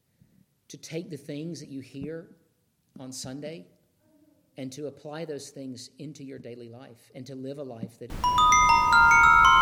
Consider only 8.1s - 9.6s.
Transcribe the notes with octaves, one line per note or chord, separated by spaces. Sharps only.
B5
D#6
C7
A#5
F6
C#7
E6
C6